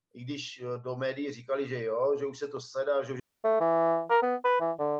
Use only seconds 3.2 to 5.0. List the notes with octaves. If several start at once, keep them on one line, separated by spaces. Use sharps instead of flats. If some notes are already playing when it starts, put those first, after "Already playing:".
A3
E3
A#4
B3
B4
E3
D3